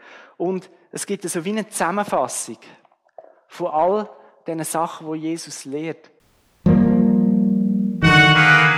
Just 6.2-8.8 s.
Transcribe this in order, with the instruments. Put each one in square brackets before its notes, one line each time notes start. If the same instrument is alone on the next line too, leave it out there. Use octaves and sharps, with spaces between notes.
[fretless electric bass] F3 G3 A#3
[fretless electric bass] D3 D#3 [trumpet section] F#4 F#5
[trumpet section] A#3 G#4 B4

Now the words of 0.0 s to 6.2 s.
Und es gibt so wie eine Zusammenfassung von all diesen Sachen, wo Jesus lehrt.